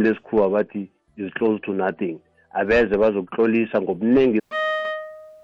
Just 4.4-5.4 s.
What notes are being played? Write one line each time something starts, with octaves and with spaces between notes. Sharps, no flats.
D#5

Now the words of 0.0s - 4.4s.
lesikhuwa bathi is close to nothing. Abeze bazokuhlolisa ngobuningi